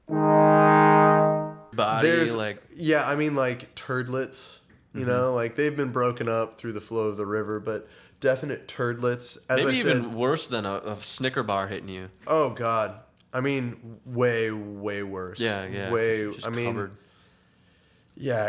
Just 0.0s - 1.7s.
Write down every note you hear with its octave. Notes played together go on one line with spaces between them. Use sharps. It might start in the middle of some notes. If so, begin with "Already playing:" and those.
D#3 G#3 D#4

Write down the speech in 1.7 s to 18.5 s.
body. There's like yeah, I mean like turdlets. You Mm-hmm. know, like they've been broken up through the flow of the river, but definite turdlets. As maybe I even said, worse than a, a Snicker bar hitting you. oh god, I mean way way worse. Yeah, yeah. way. I mean, covered. yeah,